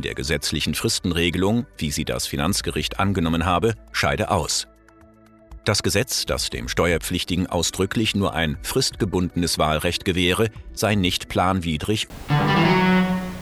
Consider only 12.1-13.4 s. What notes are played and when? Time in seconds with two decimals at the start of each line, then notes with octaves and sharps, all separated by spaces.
12.30 D3
12.39 G2
12.47 G3
12.56 E3
12.65 F#3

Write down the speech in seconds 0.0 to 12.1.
der gesetzlichen Fristenregelung, wie sie das Finanzgericht angenommen habe, scheide aus. Das Gesetz, das dem Steuerpflichtigen ausdrücklich nur ein fristgebundenes Wahlrecht gewähre, sei nicht planwidrig